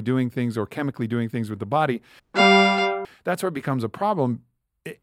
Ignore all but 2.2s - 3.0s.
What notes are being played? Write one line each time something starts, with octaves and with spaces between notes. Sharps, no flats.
G3 F5